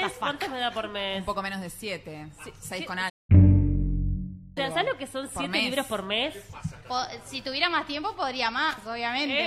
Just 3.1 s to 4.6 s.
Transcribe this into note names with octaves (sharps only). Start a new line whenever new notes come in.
F#1 F#2 C4 D4